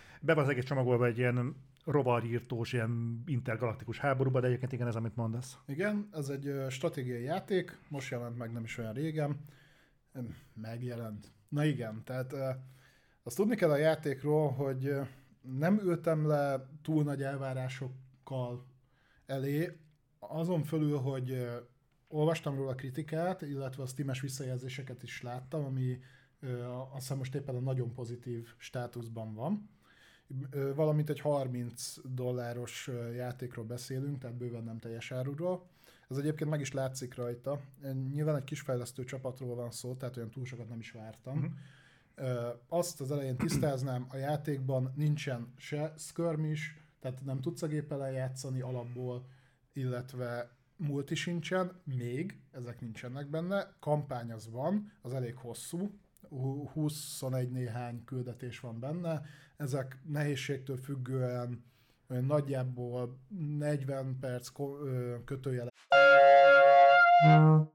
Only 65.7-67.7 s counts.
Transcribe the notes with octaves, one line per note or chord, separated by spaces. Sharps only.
C#5 F5
D#3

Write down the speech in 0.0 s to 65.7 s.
be van az egész csomagolva egy ilyen rovarírtós, ilyen intergalaktikus háborúba, de egyébként igen, ez amit mondasz. Igen, ez egy stratégiai játék, most jelent meg nem is olyan régen, megjelent. Na igen, tehát azt tudni kell a játékról, hogy nem ültem le túl nagy elvárásokkal elé, azon fölül, hogy olvastam róla kritikát, illetve a Steam-es visszajelzéseket is láttam, ami azt hiszem most éppen a nagyon pozitív státuszban van valamint egy 30 dolláros játékról beszélünk, tehát bőven nem teljes áruról. Ez egyébként meg is látszik rajta. Nyilván egy kis fejlesztő csapatról van szó, tehát olyan túl sokat nem is vártam. Uh-huh. Azt az elején tisztáznám, a játékban nincsen se skirmish, tehát nem tudsz a géppel játszani alapból, illetve multi sincsen, még, ezek nincsenek benne, kampány az van, az elég hosszú, 21 néhány küldetés van benne, ezek nehézségtől függően nagyjából 40 perc kötőjel